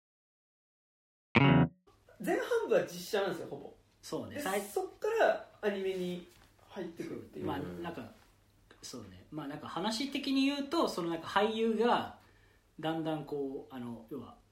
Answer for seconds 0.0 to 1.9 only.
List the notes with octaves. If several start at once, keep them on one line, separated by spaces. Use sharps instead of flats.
E2 A#2 C#3 F#3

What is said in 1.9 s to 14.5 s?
前半部は実写なんですよほぼ。でそうね。最そっからアニメに入ってくるっていう、まあなんかそうね。まあなんか話的に言うとそのなんか俳優がだんだんこうあの要は